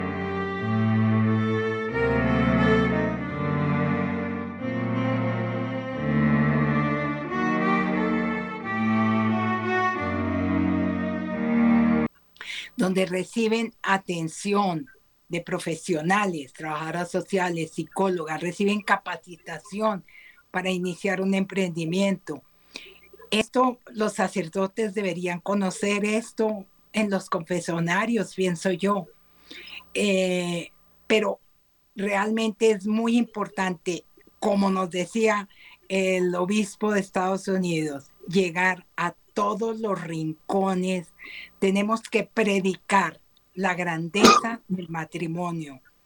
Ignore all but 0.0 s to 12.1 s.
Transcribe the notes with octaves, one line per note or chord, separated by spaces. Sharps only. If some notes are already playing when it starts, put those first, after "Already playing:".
Already playing: F#2 D3 F#3 A3 G4
A2 A3
A4
D2 C3 F#3 A#3 A#4
A4
A4
D#4
F#2 D3 G3 A#3 D4
A#2 F#3 A3 C4
C4
C4
D#2 D3 A3
D4
D#2 D#3 F#3 F#4
G4
A4
A2 A3 G4
F#4
F#4
F#2 F#3 A#3 D4
D#4
D#2 D#3 G3 A#3